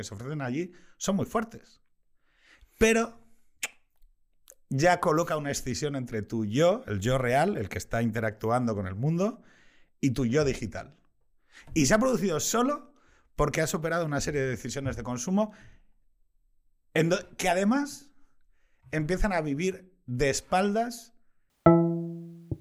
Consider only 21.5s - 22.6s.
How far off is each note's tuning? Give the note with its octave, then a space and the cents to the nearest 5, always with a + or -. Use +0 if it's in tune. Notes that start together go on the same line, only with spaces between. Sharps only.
E3 +40 E5 +0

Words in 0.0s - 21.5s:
se ofrecen allí son muy fuertes pero ya coloca una escisión entre tu yo el yo real el que está interactuando con el mundo y tu yo digital y se ha producido solo porque has superado una serie de decisiones de consumo que además empiezan a vivir de espaldas